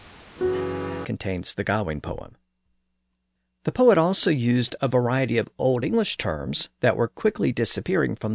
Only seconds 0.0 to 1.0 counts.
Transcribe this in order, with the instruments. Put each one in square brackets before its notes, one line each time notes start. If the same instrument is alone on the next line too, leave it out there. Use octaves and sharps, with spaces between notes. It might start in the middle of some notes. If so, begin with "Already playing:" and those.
[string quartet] F#2 C#3 E3 [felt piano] F#4